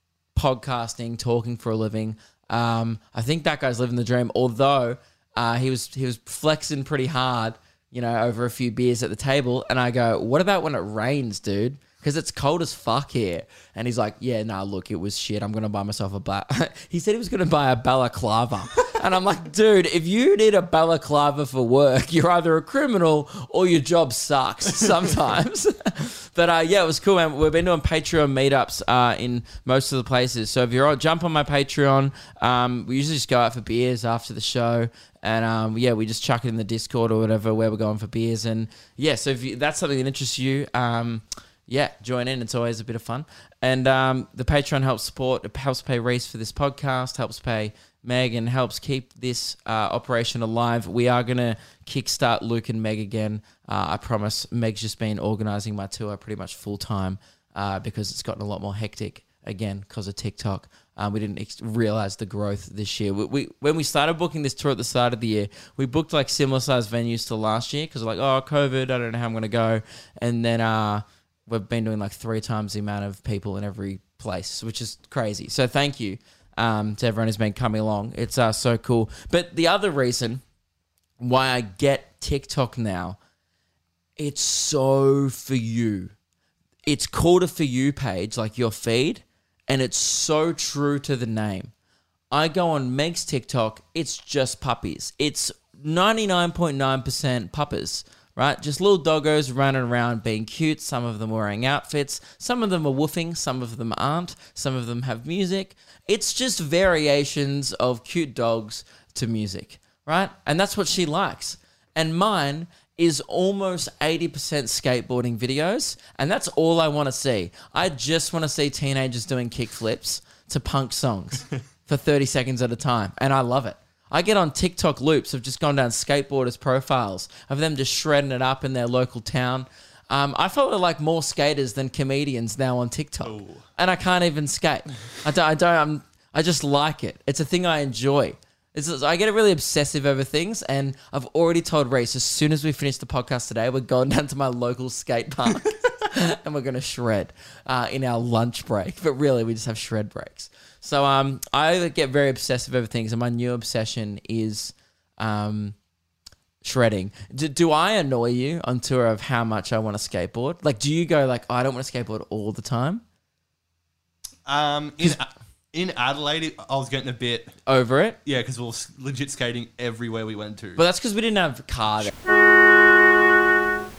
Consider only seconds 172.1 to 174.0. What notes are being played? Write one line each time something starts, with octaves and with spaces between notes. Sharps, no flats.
G#3 F4 F#4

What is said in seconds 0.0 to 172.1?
podcasting, talking for a living. Um, I think that guy's living the dream. Although uh, he was he was flexing pretty hard, you know, over a few beers at the table. And I go, "What about when it rains, dude?" Because it's cold as fuck here. And he's like, "Yeah, nah, look, it was shit. I'm gonna buy myself a ba-. he said he was gonna buy a balaclava." and I'm like, "Dude, if you need a balaclava for work, you're either a criminal or your job sucks sometimes." but uh, yeah, it was cool, man. We've been doing Patreon meetups uh, in most of the places. So if you're on, jump on my Patreon. Um, we usually just go out for beers after the show. And um, yeah, we just chuck it in the Discord or whatever where we're going for beers. And yeah, so if you, that's something that interests you, um, yeah, join in. It's always a bit of fun. And um, the Patreon helps support, it helps pay Reese for this podcast, helps pay Meg, and helps keep this uh, operation alive. We are going to kickstart Luke and Meg again. Uh, I promise. Meg's just been organizing my tour pretty much full time uh, because it's gotten a lot more hectic again because of TikTok. Um, we didn't ex- realize the growth this year. We, we when we started booking this tour at the start of the year, we booked like similar sized venues to last year because like oh COVID, I don't know how I'm gonna go, and then uh, we've been doing like three times the amount of people in every place, which is crazy. So thank you um, to everyone who's been coming along. It's uh, so cool. But the other reason why I get TikTok now, it's so for you it's called a for you page, like your feed, and it's so true to the name. I go on Meg's TikTok, it's just puppies. It's 99.9% puppies, right? Just little doggos running around being cute. Some of them wearing outfits. Some of them are woofing. Some of them aren't. Some of them have music. It's just variations of cute dogs to music, right? And that's what she likes. And mine is almost 80% skateboarding videos. And that's all I want to see. I just want to see teenagers doing kickflips to punk songs for 30 seconds at a time. And I love it. I get on TikTok loops of just gone down skateboarders' profiles of them just shredding it up in their local town. Um, I follow like more skaters than comedians now on TikTok, and I can't even skate. I don't. I don't. I'm, I just like it. It's a thing I enjoy. It's, I get really obsessive over things, and I've already told Reese as soon as we finish the podcast today, we're going down to my local skate park and we're going to shred uh, in our lunch break. But really, we just have shred breaks. So um, I get very obsessive over things, and my new obsession is um, shredding. Do, do I annoy you on tour of how much I want to skateboard? Like, do you go like, oh, I don't want to skateboard all the time? Um, in, in Adelaide, I was getting a bit Over it? yeah because we were legit skating everywhere we went to. But that's because we didn't have a car True.